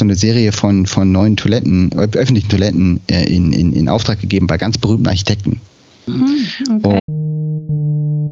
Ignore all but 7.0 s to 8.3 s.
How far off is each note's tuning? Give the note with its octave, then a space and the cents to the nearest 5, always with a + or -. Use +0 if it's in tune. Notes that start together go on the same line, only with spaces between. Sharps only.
D#3 -20
D3 +30